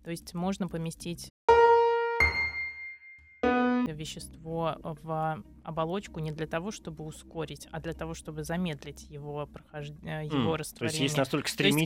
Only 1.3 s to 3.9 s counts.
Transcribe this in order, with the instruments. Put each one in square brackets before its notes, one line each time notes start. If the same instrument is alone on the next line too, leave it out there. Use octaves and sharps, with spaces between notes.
[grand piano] A#4
C7
B3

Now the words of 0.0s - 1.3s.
То есть можно поместить